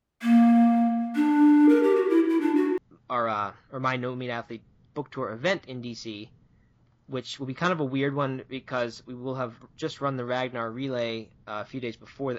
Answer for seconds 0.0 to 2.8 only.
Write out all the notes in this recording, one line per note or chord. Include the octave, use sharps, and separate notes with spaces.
A#3
D4
A#4
G4
F#4
E4
E4
D4
F#4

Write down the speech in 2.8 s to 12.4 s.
our uh, or my No Meat Athlete book tour event in DC, which will be kind of a weird one because we will have just run the Ragnar relay uh, a few days before.